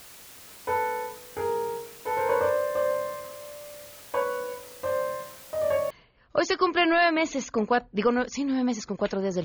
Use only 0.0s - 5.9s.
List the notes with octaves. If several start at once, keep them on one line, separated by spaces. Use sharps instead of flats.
A4 B4
G#4 A#4
A4 B4
A#4 C5
B4 C#5
C5 D5
C5 D5
B4 C#5
C5 D5
D#5
D5
C#5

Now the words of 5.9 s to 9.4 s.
Hoy se cumplen nueve meses con cuatro, digo, sí, nueve meses con cuatro días del